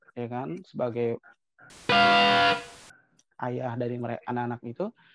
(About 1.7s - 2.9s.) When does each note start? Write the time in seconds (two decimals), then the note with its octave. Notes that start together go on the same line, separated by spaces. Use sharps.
1.90 B4 F5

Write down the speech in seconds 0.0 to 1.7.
ya kan sebagai